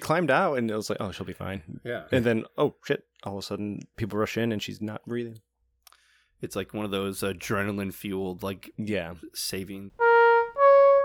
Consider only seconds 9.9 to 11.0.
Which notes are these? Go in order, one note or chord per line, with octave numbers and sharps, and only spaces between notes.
A#4
C#5